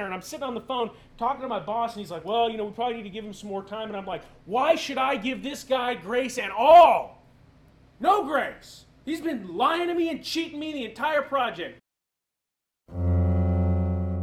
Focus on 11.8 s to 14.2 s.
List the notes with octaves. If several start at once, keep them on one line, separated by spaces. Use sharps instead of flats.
F2 F#3